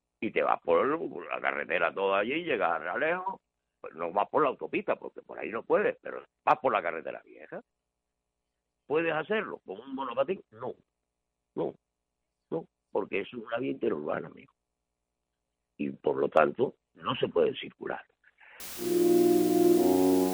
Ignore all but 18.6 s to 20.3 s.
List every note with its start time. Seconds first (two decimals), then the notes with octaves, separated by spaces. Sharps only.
18.78 B1 F4
19.75 F#2